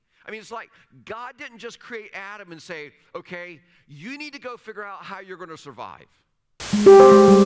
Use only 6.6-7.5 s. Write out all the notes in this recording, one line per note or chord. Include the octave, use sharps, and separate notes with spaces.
G#3
G4
C5
G#3
G3